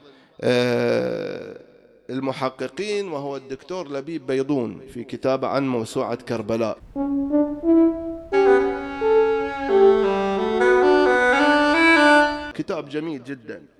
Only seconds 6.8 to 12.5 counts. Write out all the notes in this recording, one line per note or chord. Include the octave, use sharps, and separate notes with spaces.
C#4
D4
E4
C#4 G4
B3
C#4
A4
A3 G4
G3
A3 F#4
B3
D4
B3
C#4
D4
E4
D4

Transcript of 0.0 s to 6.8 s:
آه، المحققين وهو الدكتور لبيب بيضون في كتابه عن موسوعة كربلاء.